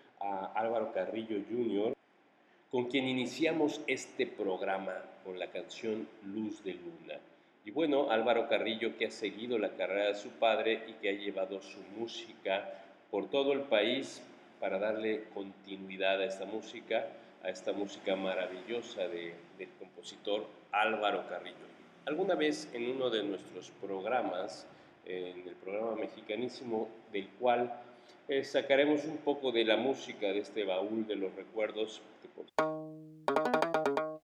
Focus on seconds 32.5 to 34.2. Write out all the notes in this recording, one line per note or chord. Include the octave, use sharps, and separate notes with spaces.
D#3
C#3
D#3
B3
D#3
E3
D#3
C#3
D#3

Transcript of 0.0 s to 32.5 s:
a Álvaro Carrillo Jr., con quien iniciamos este programa con la canción Luz de Luna. Y bueno, Álvaro Carrillo que ha seguido la carrera de su padre y que ha llevado su música por todo el país para darle continuidad a esta música, a esta música maravillosa del compositor Álvaro Carrillo. Alguna vez en uno de nuestros programas, en el programa Mexicanísimo, del cual eh, sacaremos un poco de la música de este baúl de los recuerdos, que por